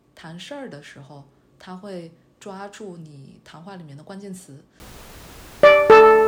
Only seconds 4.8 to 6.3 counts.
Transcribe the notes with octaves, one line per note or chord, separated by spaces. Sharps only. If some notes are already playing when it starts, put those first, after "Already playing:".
D5
A4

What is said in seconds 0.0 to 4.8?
谈事儿的时候，他会抓住你谈话里面的关键词，